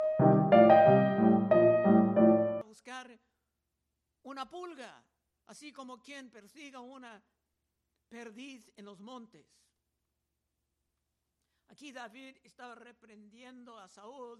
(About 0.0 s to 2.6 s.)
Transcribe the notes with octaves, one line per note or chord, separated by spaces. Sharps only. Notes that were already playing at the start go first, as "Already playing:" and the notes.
Already playing: D#5
C3 D#3 G3
A2 F3 D5 F5
D#5 G5
C3 G3
A2 G3
A#2 F3 D#5
A2 G3
A2 F3 D5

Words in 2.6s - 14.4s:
buscar una pulga, así como quien persiga una perdiz en los montes. Aquí David estaba reprendiendo a Saúl